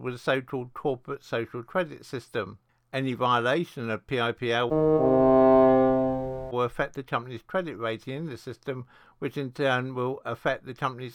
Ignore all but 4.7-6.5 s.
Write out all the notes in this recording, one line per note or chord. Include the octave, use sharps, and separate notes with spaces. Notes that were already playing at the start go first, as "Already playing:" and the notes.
Already playing: D#3
C3